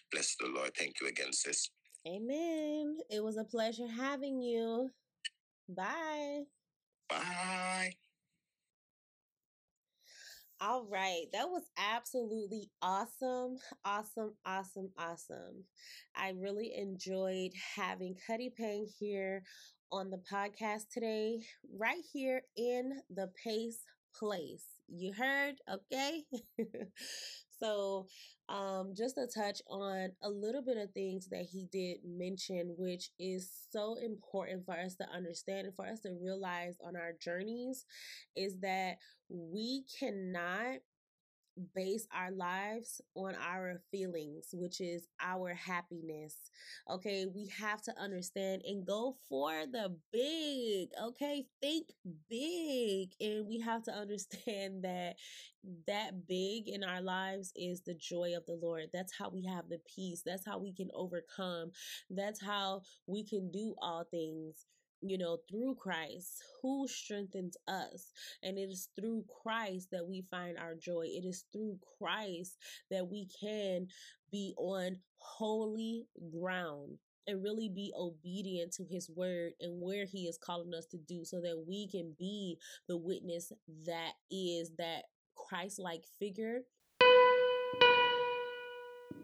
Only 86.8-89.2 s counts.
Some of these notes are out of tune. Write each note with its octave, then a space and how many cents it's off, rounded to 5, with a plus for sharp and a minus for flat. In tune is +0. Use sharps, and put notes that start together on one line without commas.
B4 +15
B4 -20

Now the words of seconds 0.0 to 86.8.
Bless the Lord. Thank you again, sis. Amen. It was a pleasure having you. Bye. Bye. All right. That was absolutely awesome. Awesome, awesome, awesome. I really enjoyed having Cutty Pang here on the podcast today, right here in the Pace place. You heard? Okay. so, um, just a touch on a little bit of things that he did mention, which is so important for us to understand and for us to realize on our journeys, is that we cannot base our lives on our feelings, which is our happiness. Okay, we have to understand and go for the big. Okay, think big, and we have to understand that that big in our lives is the joy of the Lord. That's how we have the peace. That's how we can overcome. That's how we can do all things you know, through Christ who strengthens us. And it is through Christ that we find our joy. It is through Christ that we can be on holy ground and really be obedient to his word and where he is calling us to do so that we can be the witness that is that Christ like figure